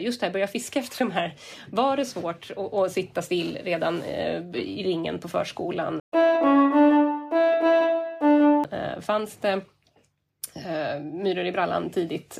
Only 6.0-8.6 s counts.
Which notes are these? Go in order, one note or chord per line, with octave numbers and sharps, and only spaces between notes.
E4
C#4
D4
E4
E4
D4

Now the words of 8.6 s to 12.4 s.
Eh, fanns det eh, myror i brallan tidigt?